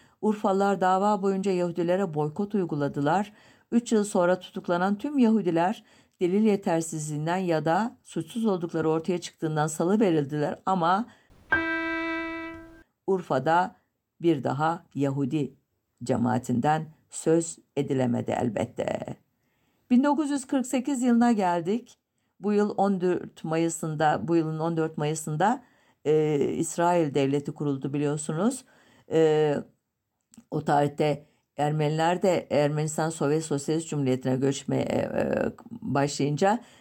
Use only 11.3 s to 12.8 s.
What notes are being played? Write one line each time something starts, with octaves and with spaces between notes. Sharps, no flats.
E4 G6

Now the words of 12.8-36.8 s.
Urfa'da bir daha Yahudi cemaatinden söz edilemedi elbette. 1948 yılına geldik. Bu yıl 14 Mayıs'ında, bu yılın 14 Mayıs'ında e, İsrail devleti kuruldu biliyorsunuz. E, o tarihte Ermeniler de Ermenistan Sovyet Sosyalist Cumhuriyeti'ne göçmeye e, başlayınca